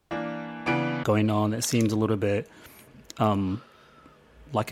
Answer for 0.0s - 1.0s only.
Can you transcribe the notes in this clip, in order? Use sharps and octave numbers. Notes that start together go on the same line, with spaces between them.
E3 A#3 D4
C#3 E3 B3 D4 D7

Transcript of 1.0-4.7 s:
going on. That seems a little bit um like